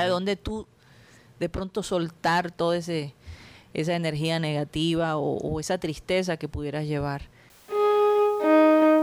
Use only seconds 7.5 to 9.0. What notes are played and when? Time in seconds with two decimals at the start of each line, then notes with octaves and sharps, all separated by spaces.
7.72 G#4
8.42 D#4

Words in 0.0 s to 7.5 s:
De donde tú de pronto soltar toda esa energía negativa o, esa tristeza que pudieras llevar